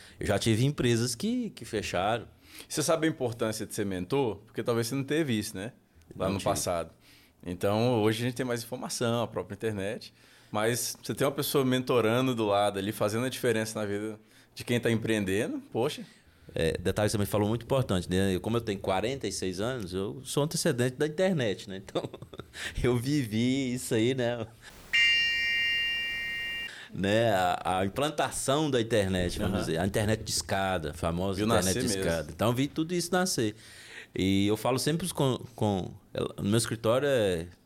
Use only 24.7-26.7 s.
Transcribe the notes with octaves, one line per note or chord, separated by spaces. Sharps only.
A#6 C7 D7 F7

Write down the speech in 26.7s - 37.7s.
né? A, a implantação da internet, vamos uhum. dizer. A internet de escada, a famosa Viu internet de escada. Mesmo. Então, eu vi tudo isso nascer. E eu falo sempre com... com no meu escritório, é,